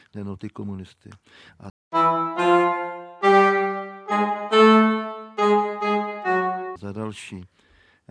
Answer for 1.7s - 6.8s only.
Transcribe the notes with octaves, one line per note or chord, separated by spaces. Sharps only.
E3 E4
F3 F4
G3 G4
G#3 G#4
A3 A4
G#3 G#4
G#3 G#4
F#3 F#4